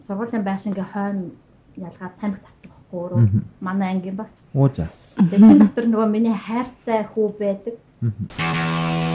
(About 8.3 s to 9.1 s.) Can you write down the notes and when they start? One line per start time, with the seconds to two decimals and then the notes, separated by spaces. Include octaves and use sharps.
8.39 E2
8.54 E2